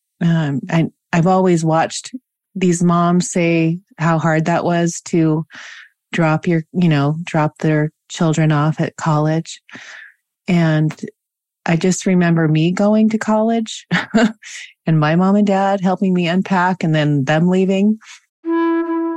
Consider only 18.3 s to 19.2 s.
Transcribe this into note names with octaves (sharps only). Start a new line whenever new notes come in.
E4
E4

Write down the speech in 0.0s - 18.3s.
Um, I've always watched these moms say how hard that was to drop your, you know, drop their children off at college. And I just remember me going to college and my mom and dad helping me unpack and then them leaving